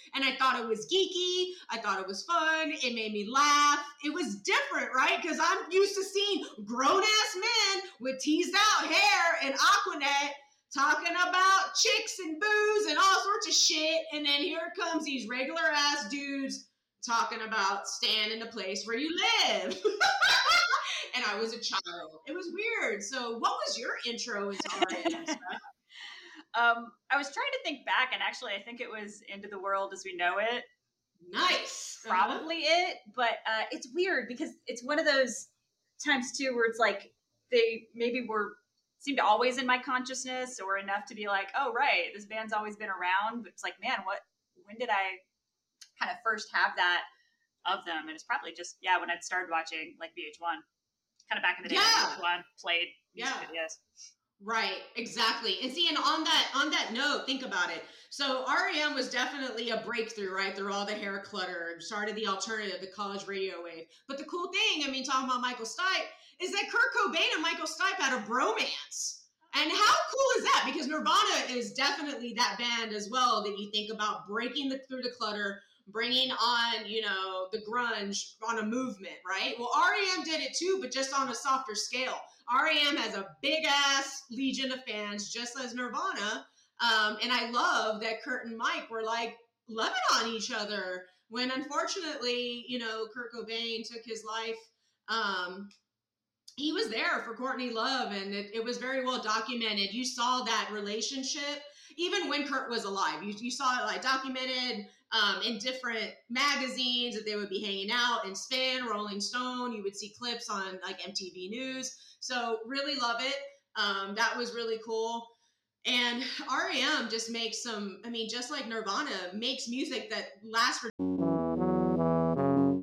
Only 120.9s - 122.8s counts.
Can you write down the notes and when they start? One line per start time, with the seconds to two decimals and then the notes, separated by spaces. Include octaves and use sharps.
120.99 F#2
121.18 F#2 E3
121.38 E2
121.57 F#3
121.98 E3
122.36 F#2 C#3
122.56 F#2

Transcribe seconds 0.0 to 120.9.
And I thought it was geeky. I thought it was fun. It made me laugh. It was different, right? Because I'm used to seeing grown ass men with teased out hair and Aquanet talking about chicks and booze and all sorts of shit. And then here comes these regular ass dudes talking about stand in the place where you live. and I was a child. It was weird. So, what was your intro into REM? Um, I was trying to think back, and actually, I think it was Into the World as We Know It. nice. Probably it, but uh, it's weird because it's one of those times too where it's like they maybe were seemed always in my consciousness or enough to be like, oh right, this band's always been around. But it's like, man, what? When did I kind of first have that of them? And it's probably just yeah when I'd started watching like VH1, kind of back in the day. when Yeah. VH1 played music Yeah. videos. Right, exactly. And see, and on that on that note, think about it. So REM was definitely a breakthrough, right? Through all the hair clutter, started the alternative, the college radio wave. But the cool thing, I mean, talking about Michael Stipe, is that Kurt Cobain and Michael Stipe had a bromance. And how cool is that? Because Nirvana is definitely that band as well that you think about breaking the, through the clutter, bringing on, you know, the grunge on a movement, right? Well, REM did it too, but just on a softer scale. REM has a big ass legion of fans, just as Nirvana. Um, and I love that Kurt and Mike were like loving on each other when unfortunately, you know, Kurt Cobain took his life. Um, he was there for Courtney Love, and it, it was very well documented. You saw that relationship even when Kurt was alive. You, you saw it like documented um, in different magazines that they would be hanging out in Spin, Rolling Stone. You would see clips on like MTV News. So really love it. Um, that was really cool. And REM just makes some, I mean, just like Nirvana makes music that lasts for